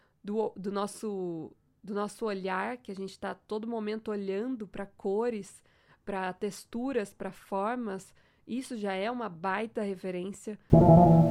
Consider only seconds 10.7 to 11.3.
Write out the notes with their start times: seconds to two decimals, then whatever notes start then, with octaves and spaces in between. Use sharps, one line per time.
10.72 A#2 E3
10.81 F3
10.88 E3
10.97 F3
11.06 E3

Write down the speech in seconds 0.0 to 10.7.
do, do nosso do nosso olhar, que a gente está todo momento olhando para cores, para texturas, para formas, isso já é uma baita referência.